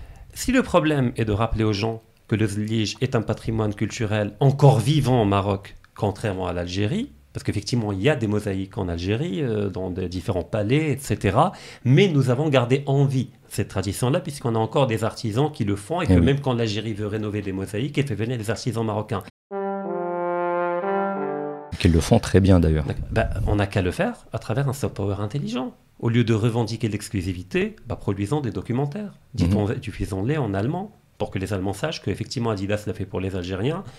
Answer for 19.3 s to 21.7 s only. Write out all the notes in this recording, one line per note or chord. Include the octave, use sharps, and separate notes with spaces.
G3
F3
G3
D3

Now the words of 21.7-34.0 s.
Qu'ils le font très bien d'ailleurs. Bah, on n'a qu'à le faire à travers un soft power intelligent. Au lieu de revendiquer l'exclusivité, bah, produisons des documentaires. Disons- Diffusons-les en allemand pour que les Allemands sachent qu'effectivement Adidas l'a fait pour les Algériens,